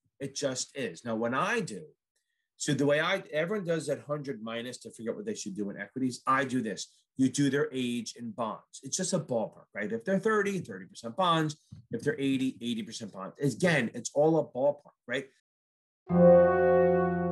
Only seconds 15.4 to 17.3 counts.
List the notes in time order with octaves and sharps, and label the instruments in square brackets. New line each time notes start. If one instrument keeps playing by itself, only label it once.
[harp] F2 F3 [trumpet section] F#4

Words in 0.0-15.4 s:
It just is. Now, when I do, so the way I everyone does that 100 minus to figure out what they should do in equities, I do this. You do their age in bonds. It's just a ballpark, right? If they're 30, 30% bonds. If they're 80, 80% bonds. Again, it's all a ballpark, right?